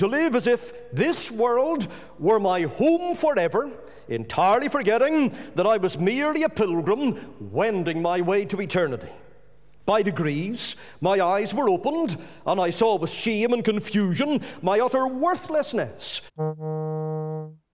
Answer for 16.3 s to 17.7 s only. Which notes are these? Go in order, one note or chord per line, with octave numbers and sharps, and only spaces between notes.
D#3
D#3